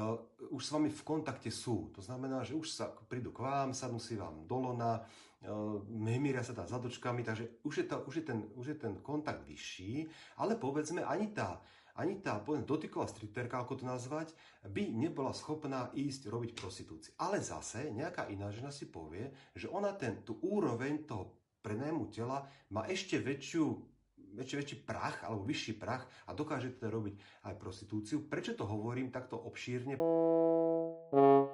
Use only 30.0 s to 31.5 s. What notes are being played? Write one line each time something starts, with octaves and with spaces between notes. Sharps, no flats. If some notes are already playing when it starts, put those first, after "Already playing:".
Already playing: E3
C#3